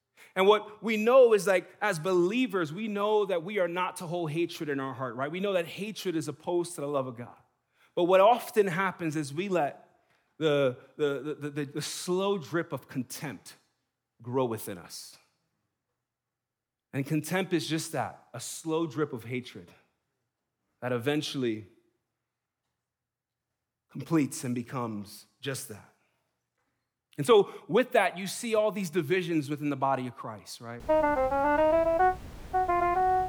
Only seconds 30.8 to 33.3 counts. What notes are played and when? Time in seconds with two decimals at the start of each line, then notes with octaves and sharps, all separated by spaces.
30.89 D#4
31.03 D4
31.16 C4
31.31 C#4
31.44 D4
31.58 D#4
31.72 E4
31.85 E4
31.99 F#4
32.54 F#4
32.69 F4
32.82 F4
32.95 F#4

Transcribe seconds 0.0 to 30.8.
And what we know is like, as believers, we know that we are not to hold hatred in our heart, right? We know that hatred is opposed to the love of God. But what often happens is we let the, the, the, the, the slow drip of contempt grow within us. And contempt is just that a slow drip of hatred that eventually completes and becomes just that. And so, with that, you see all these divisions within the body of Christ, right?